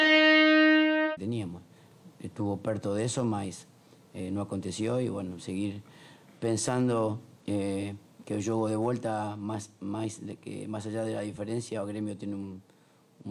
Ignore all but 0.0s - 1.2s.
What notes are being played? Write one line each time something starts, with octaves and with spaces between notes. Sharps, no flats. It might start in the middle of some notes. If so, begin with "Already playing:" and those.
Already playing: D#4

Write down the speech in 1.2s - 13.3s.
teníamos. Estuvo perto de eso, mas eh, no aconteció y bueno, seguir pensando eh, que el juego de vuelta, más, más, de que, más allá de la diferencia, o Grêmio tiene un, um